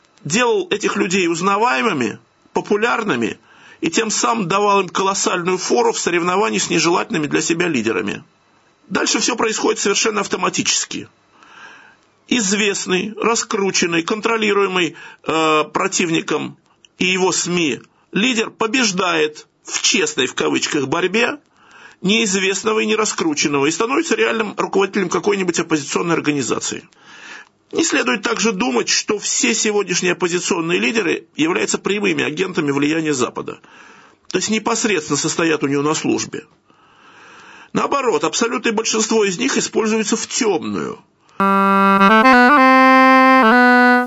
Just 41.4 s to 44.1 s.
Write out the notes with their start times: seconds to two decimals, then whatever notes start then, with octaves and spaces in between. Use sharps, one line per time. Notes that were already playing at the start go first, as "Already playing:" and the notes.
Already playing: G3
41.99 G3
42.09 A3
42.24 C4
42.33 B3
42.50 D4
42.57 C4
43.43 A3
43.52 B3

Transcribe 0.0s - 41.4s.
Делал этих людей узнаваемыми, популярными и тем самым давал им колоссальную фору в соревновании с нежелательными для себя лидерами. Дальше все происходит совершенно автоматически. Известный, раскрученный, контролируемый э, противником и его СМИ лидер побеждает в честной в кавычках борьбе неизвестного и нераскрученного и становится реальным руководителем какой-нибудь оппозиционной организации. Не следует также думать, что все сегодняшние оппозиционные лидеры являются прямыми агентами влияния Запада, то есть непосредственно состоят у него на службе. Наоборот, абсолютное большинство из них используются в темную,